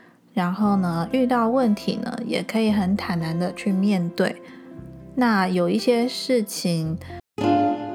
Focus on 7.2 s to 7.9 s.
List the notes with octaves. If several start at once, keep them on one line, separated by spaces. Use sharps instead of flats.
D4 F4 G#4